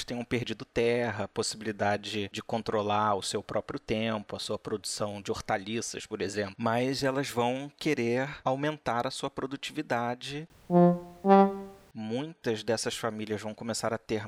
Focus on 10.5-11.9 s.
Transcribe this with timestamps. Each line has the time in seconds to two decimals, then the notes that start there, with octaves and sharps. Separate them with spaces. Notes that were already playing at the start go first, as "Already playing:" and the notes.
10.72 F3
11.26 G3